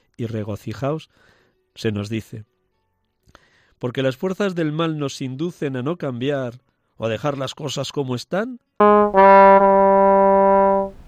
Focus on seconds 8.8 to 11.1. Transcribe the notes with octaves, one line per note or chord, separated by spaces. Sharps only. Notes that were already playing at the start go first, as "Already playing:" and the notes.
Already playing: G#3
G3
G3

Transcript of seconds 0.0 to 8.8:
y regocijaos, se nos dice, porque las fuerzas del mal nos inducen a no cambiar o a dejar las cosas como están,